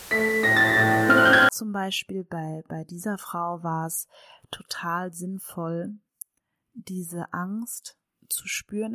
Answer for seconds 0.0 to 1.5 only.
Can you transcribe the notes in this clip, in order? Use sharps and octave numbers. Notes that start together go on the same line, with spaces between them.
A3 B6
A2 A#6
A6
A#6
A2
C4 F6
F#6
G6
G#6